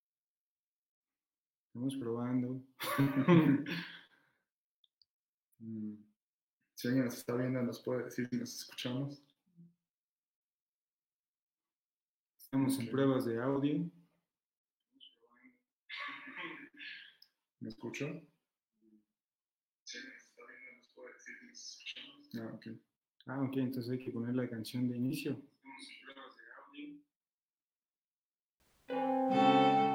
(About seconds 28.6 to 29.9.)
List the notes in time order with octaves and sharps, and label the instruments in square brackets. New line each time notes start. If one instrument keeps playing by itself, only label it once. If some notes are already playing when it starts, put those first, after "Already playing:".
[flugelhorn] C4 [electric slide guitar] B4 G#5
[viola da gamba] C#3 F#4 A4 [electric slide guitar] G#3 [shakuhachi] G5